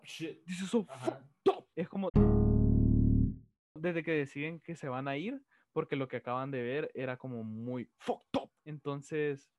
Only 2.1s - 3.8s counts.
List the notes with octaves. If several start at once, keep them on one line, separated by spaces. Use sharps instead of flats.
D1 G#3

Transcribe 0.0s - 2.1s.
shit. This is so Ajá. fucked up. Es como